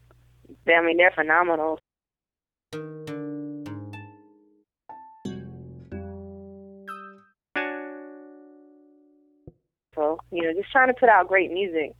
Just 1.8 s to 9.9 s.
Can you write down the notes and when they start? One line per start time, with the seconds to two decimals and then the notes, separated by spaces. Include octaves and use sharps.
2.73 D#3
3.07 D3
3.66 G#2
3.93 A5
4.89 A5
5.25 F1 G3 G#3 F#4
5.92 F2 G3
6.88 D#6 E6 G6
7.56 D4 F#4 C#5 G#5 A5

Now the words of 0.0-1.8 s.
they, I mean, they're phenomenal.